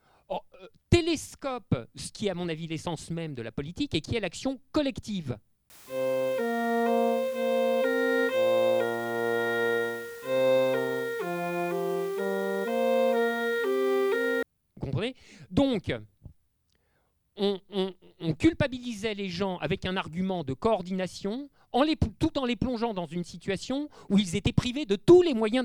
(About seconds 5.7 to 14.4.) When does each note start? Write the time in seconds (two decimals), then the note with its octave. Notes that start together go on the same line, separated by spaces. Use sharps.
5.90 C3 C5
6.38 A#3 A#4
6.87 C5
7.35 A#3 C5
7.83 C4 A#4
8.32 A#2 C5
8.80 A#4
10.25 C3 C5
10.73 A#4
11.22 F3 F4
11.71 G4
12.18 G3 A#4
12.66 A#3 C5
13.15 A#4
13.63 C4 G4
14.12 C4 A#4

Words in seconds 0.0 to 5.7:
oh, euh, télescope ce qui est, à mon avis, l'essence même de la politique et qui est l'action collective.